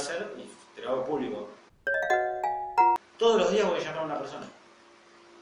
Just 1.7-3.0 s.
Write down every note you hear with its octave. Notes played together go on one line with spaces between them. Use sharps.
C#5
D#5
F5
F#4 B4 D#5 F#5
F5 G#5
F4 B4 F#5 A#5